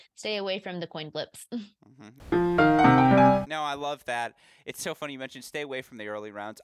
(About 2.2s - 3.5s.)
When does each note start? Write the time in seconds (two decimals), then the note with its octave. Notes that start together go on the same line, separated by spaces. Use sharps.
2.32 F3
2.58 D#3 F5
2.79 F#5
2.84 C3
2.98 G5
3.11 G3
3.18 G#5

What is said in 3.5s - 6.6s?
No, I love that. It's so funny you mentioned stay away from the early rounds.